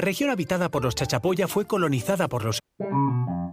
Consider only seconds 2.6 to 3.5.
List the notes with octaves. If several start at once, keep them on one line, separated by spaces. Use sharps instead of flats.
G3
C#3
B2
F2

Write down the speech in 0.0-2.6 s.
región habitada por los chachapoya fue colonizada por los